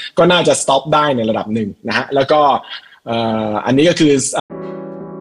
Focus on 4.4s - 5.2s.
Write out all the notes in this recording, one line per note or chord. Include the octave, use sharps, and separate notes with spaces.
E3 G3 C#4 F#4
E3 G3 C#4 F#4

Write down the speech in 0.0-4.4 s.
ก็น่าจะ stop ได้ในระดับหนึ่งนะฮะแล้วก็ อันนี้ก็คือ